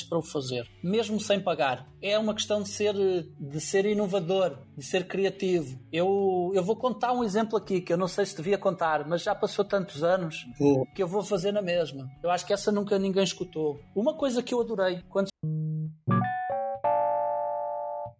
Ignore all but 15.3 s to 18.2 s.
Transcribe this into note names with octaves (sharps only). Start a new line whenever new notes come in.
D#3
A#2 C#3 F#3 A#3 D6 G#6
F#5 A6
C#5 G5
D5 F5 G#5 A5